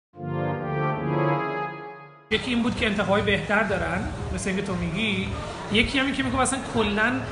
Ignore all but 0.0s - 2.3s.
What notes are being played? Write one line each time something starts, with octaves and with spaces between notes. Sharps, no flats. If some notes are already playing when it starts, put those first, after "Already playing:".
G2 D3 F3 A#3 F4
D2 D3 F3 A3 G4
D3 F3 A#3 C#4 E4 G#4